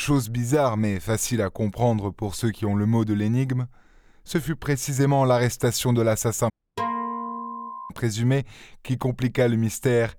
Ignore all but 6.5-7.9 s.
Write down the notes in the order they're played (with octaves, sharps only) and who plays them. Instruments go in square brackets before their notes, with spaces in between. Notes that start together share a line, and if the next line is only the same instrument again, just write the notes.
[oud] A#3 [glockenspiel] B5 C6